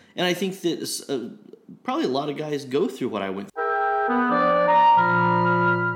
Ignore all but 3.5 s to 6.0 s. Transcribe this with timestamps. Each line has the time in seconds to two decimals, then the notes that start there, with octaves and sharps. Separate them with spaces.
3.57 G#4 A#4 E5 G5
4.09 B3
4.31 F3 D4 D5
4.68 A#5
4.97 A#2 F3 B5 F6